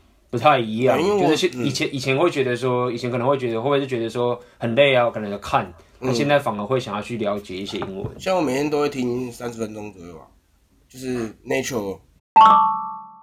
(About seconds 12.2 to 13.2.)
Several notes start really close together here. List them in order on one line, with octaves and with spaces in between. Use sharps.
A5 C#6 E6 D6